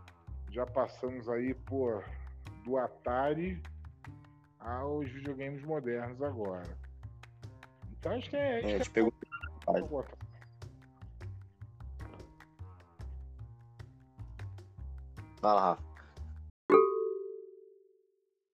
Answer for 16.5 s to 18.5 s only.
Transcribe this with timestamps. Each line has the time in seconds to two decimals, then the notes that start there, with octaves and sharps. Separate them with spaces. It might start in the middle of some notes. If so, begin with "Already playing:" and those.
16.70 F#4 G4 A4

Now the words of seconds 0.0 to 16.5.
Já passamos aí, por do Atari aos videogames modernos agora. Então acho que é. Acho é, que é... Pegou... Vai lá, Rafa.